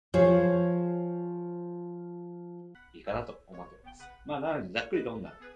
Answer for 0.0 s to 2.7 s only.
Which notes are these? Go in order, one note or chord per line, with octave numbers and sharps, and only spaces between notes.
F3 G#4 C5 C#5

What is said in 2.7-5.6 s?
いいかなと思っております。まあ、なので、ざっくりどんな